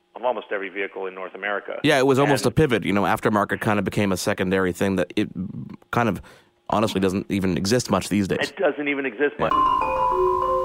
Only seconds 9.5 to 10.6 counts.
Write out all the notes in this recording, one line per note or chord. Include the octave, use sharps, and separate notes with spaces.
D#4 C6
B5
C5 A5
B5
F#4 C6
C6
C5 C6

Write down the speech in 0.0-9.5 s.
of almost every vehicle in North America. Yeah, it was almost and, a pivot. You know, aftermarket kind of became a secondary thing that it kind of honestly doesn't even exist much these days. It doesn't even exist Yeah.